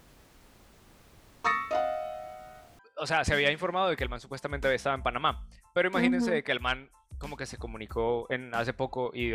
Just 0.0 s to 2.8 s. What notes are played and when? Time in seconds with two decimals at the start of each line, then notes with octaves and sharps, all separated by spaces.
1.44 C#6 D#6 E6 A6 A#6 C#7
1.71 D#5 F5 F#5